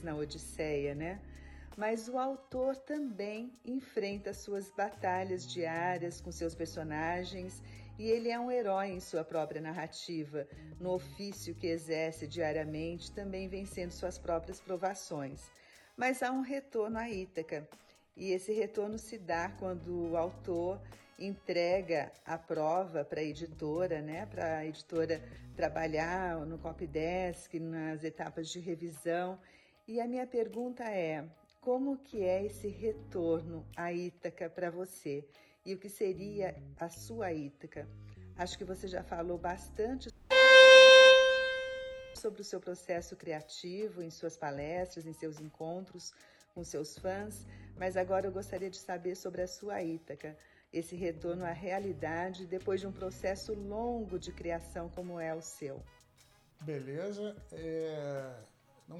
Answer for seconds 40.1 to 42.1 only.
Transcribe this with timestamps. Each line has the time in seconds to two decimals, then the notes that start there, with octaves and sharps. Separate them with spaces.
40.32 C5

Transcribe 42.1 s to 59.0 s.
sobre o seu processo criativo em suas palestras, em seus encontros com seus fãs, mas agora eu gostaria de saber sobre a sua Ítaca, esse retorno à realidade depois de um processo longo de criação como é o seu. Beleza. É... Não